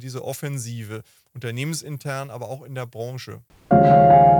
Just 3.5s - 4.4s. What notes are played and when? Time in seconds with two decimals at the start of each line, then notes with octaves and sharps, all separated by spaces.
3.71 D#2 C#3 F3 G#3 C#5 F5
3.91 C#5 F5
4.10 F5 G#5